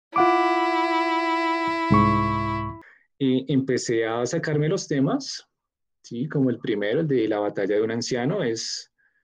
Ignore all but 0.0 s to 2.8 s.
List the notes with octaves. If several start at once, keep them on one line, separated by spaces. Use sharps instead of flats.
E4 F4 F#5 D6
C2 G#2 C#6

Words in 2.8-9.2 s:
Y empecé a sacarme los temas, sí, como el primero, el de la batalla de un anciano, es,